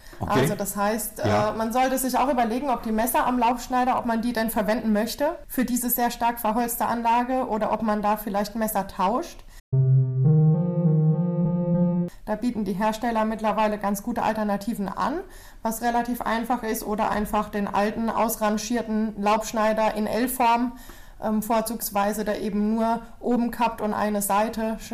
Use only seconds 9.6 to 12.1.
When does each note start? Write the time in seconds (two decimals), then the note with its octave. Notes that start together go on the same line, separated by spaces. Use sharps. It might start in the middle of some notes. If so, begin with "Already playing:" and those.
9.72 C3
10.24 D#3
10.54 F3
10.85 D#3
11.14 F3
11.45 F3
11.74 F3